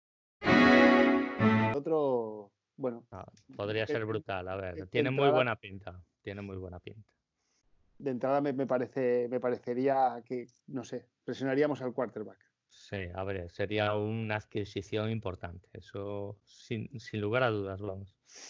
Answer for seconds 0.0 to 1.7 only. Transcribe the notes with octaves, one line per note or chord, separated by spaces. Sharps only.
B3 C#4 D#4 E4 F#4 G#4
A2 A3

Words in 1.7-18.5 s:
otro, bueno. Ah, podría ser brutal, a ver, tiene muy buena pinta, tiene muy buena pinta. De entrada me, parece, me parecería que, no sé, presionaríamos al quarterback. Sí, a ver, sería una adquisición importante, eso sin, lugar a dudas, vamos.